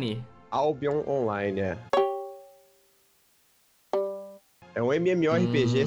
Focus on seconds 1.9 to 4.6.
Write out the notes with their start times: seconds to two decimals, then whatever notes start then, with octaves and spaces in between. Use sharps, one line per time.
1.93 G4 C#5
3.93 G3